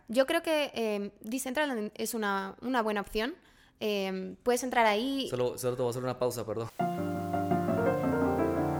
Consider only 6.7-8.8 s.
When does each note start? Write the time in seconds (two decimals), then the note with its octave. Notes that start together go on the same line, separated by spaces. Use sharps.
6.79 F3 F5
6.97 G2
7.15 G2
7.33 G2 F5
7.51 F3 F5
7.67 A1 E5
7.77 A#4
7.85 D3 C5
8.03 F2
8.12 A#4
8.21 F2 G4
8.38 A3 E4
8.56 D3 E4